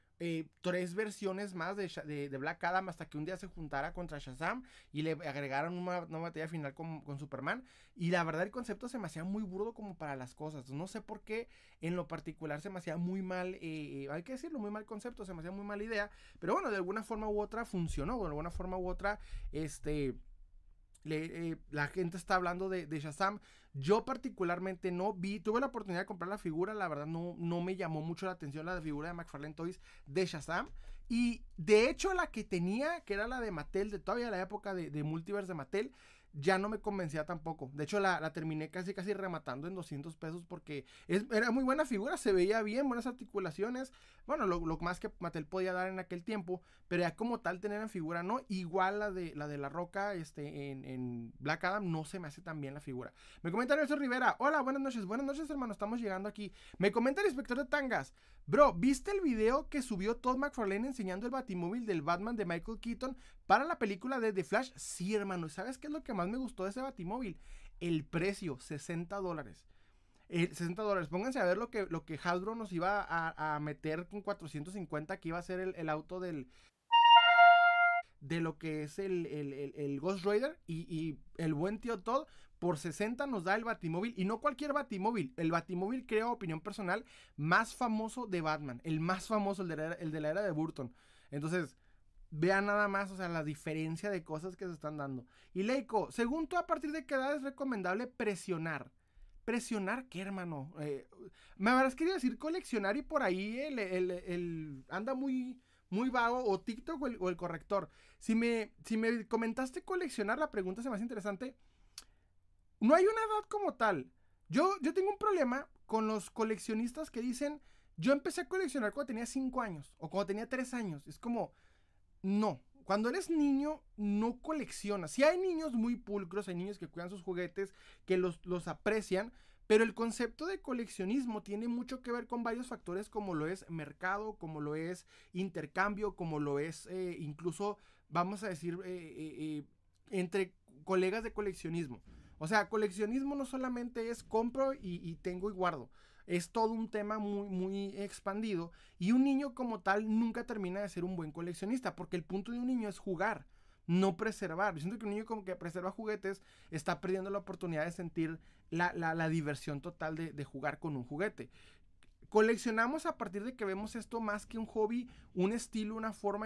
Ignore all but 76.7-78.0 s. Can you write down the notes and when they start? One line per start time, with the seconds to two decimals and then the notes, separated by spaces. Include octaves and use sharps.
76.92 A#5
77.04 A#5
77.16 F5
77.28 F5